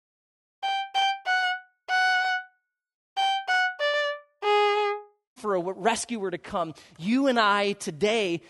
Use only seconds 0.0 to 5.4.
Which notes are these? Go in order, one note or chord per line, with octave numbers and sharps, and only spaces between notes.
G5
G5
F#5
F#5
G5
F#5
D5
G#4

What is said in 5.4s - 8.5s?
for a rescuer to come, you and I today